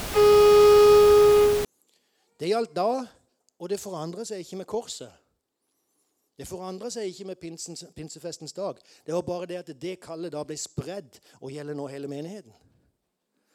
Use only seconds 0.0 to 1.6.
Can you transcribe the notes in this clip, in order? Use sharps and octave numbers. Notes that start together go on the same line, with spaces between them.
G#4